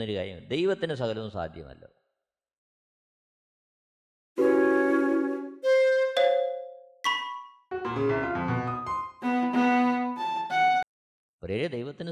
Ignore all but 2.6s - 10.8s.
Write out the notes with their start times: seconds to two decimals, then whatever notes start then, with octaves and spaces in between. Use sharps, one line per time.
4.38 C#4 E4 F#4 G4 B4
5.63 C5
6.17 C5 C#5 F5
7.04 B5 C#6 B6
7.71 F#4
7.85 A#2
7.96 C#3
8.09 C2
8.23 F4
8.35 F2
8.48 B2
8.67 D#6
8.86 C6
9.22 B3
9.53 B3
10.18 A5
10.51 F#5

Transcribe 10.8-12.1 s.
ഒരേ ദൈവത്തിന്